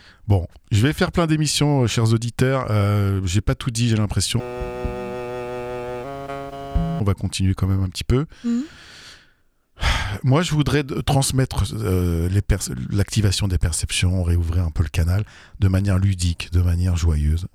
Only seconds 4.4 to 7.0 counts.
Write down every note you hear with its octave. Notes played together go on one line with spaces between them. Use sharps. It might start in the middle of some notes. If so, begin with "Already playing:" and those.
Already playing: B2
F#3
G3
C#3
C#3
C#3
E3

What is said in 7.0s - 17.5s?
On va continuer quand même un petit peu. Hmm. Moi, je voudrais transmettre euh, l'activation des perceptions, réouvrir un peu le canal de manière ludique, de manière joyeuse.